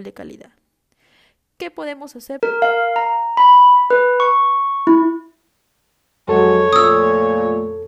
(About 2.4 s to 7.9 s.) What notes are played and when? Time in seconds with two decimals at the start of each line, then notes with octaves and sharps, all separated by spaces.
2.43 A#4
2.62 F5
2.96 A#5
3.37 B5
3.90 B4
4.20 C#6
4.87 E4
6.28 F2 F#3 G#3 F#4 A4 C#5
6.73 A#2 F3 A3 D#6 E6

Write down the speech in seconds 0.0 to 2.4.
de calidad. ¿Qué podemos hacer